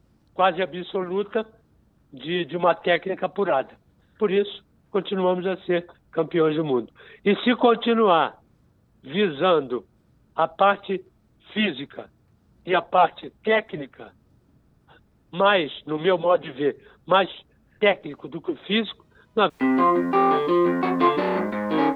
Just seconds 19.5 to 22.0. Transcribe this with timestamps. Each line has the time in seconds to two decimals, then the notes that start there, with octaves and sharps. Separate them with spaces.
19.61 C3
19.78 F3 F4
19.96 F2
20.13 F2 G4
20.31 D3
20.48 F3
20.66 F2
20.83 F2 F#4
21.00 D3 F4
21.18 F#3 D4
21.36 G#2
21.52 G#2
21.71 D#3
21.78 C#4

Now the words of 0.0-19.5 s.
quase absoluta, de, de uma técnica apurada. Por isso, continuamos a ser campeões do mundo. E se continuar visando a parte física e a parte técnica, mais, no meu modo de ver, mais técnico do que físico, nós